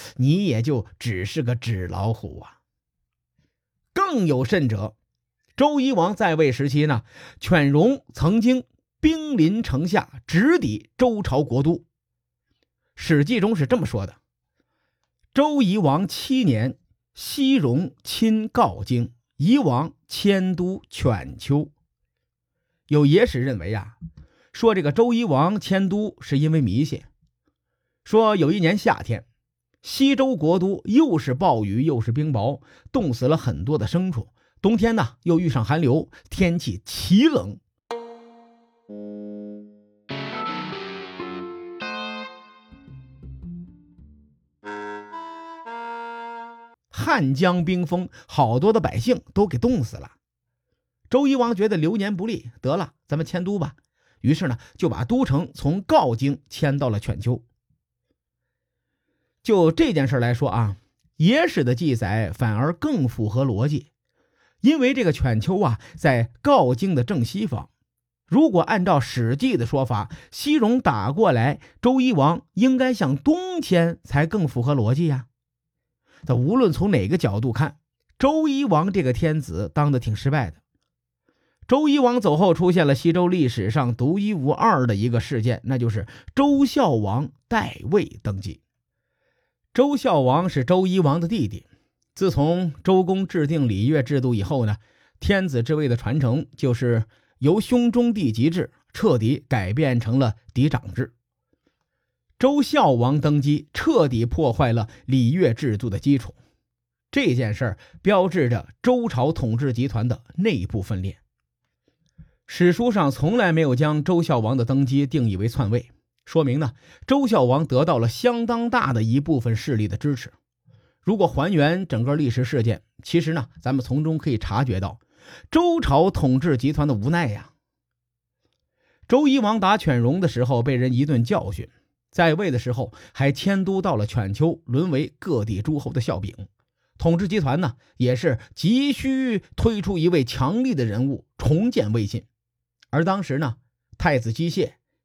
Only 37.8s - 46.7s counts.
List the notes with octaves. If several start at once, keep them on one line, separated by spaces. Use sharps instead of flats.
A#3
G#2
C#3 F#3 A3
B3 A4 E6
D#3 F#3
F#2 F#3 G4
F4 A4
A3 C5 D#5 F#5
C#4
C2
C2
F3
D4
D2
G#2
E4
A#3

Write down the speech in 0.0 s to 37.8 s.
你也就只是个纸老虎啊！更有甚者，周夷王在位时期呢，犬戎曾经。兵临城下，直抵周朝国都。《史记》中是这么说的：“周夷王七年，西戎侵镐京，夷王迁都犬丘。”有野史认为啊，说这个周夷王迁都是因为迷信。说有一年夏天，西周国都又是暴雨又是冰雹，冻死了很多的牲畜。冬天呢，又遇上寒流，天气奇冷。